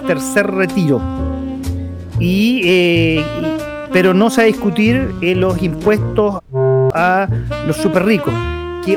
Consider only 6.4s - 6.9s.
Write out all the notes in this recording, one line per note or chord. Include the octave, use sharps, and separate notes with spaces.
C3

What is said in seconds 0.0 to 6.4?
tercer retiro. Y, eh, pero no se va a discutir eh, los impuestos